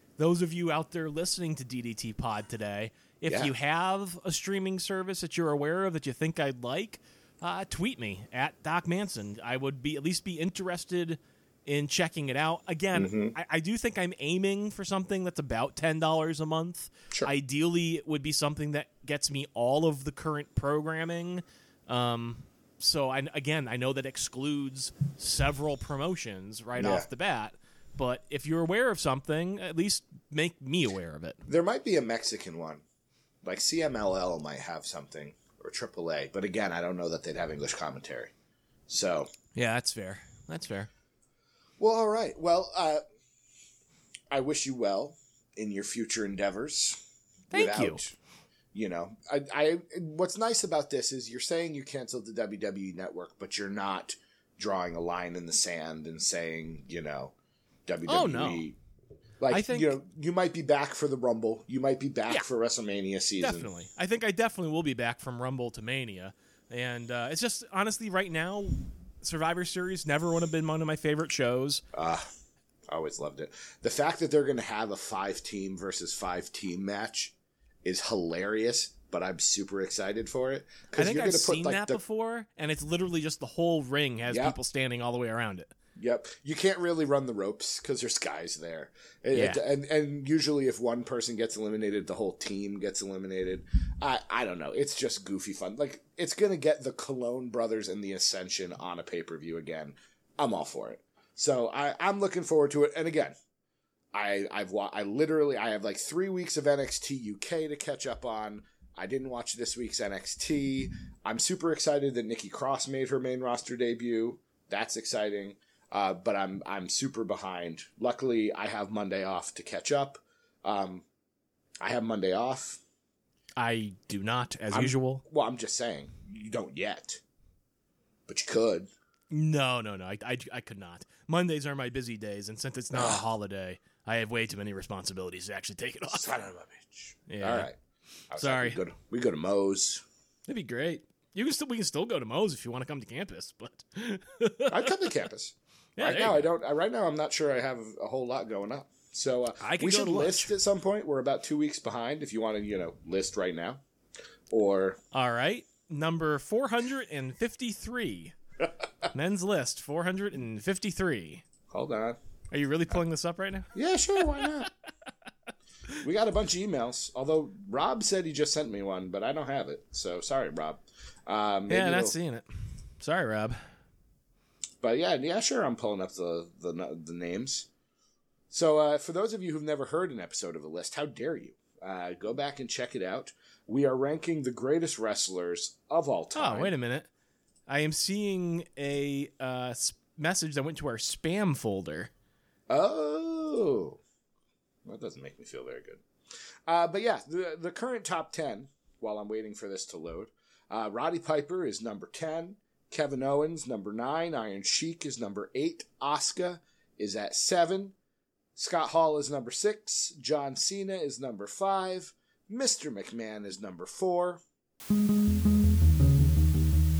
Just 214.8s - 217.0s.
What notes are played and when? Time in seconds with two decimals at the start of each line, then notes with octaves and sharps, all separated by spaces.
214.90 G#3
215.09 G#3
215.27 E2
215.45 G#3
215.64 E2
215.81 D#2
216.00 C#3
216.18 D#2
216.37 D#2
216.54 D#2
216.73 D#2